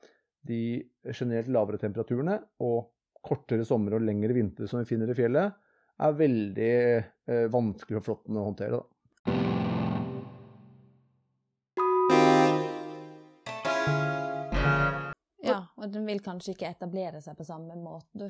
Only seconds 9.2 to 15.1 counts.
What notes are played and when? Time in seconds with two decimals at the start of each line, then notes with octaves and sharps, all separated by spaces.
9.27 F2 A2 C3 G3 B3
11.77 F#4 B5 D#6
12.10 D#3 C4 F4 G4
13.46 A3 A5
13.65 C#4 E4 F4 G#4 E5
13.87 D3
14.52 F#1 A#2 C#3 F3
14.65 D3